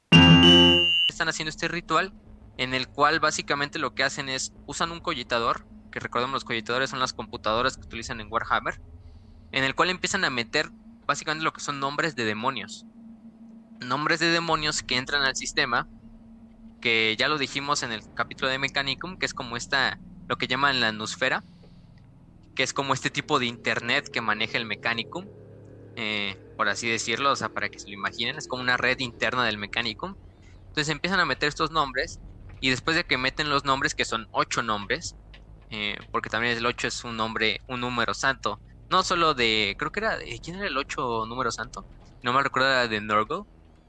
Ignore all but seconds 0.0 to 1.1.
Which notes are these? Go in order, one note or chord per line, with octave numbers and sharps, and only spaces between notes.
F2 F7
F2
F3 F#7